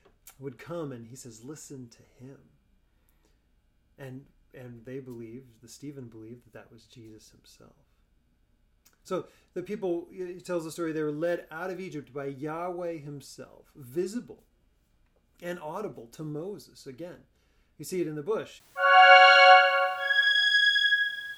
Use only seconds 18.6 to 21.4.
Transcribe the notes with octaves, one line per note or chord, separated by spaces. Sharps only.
C#5 F#5 F6
G#6